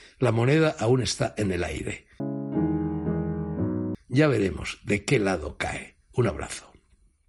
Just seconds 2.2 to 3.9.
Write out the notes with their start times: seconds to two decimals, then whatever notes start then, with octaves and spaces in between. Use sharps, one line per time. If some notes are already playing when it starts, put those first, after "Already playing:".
Already playing: C#3 G#3 C#4 E4
2.52 E2 D#3 G#3 D#4
3.05 E2 D#3 G#3 D#4
3.57 G#2 F#3 B3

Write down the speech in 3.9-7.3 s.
Ya veremos de qué lado cae. Un abrazo.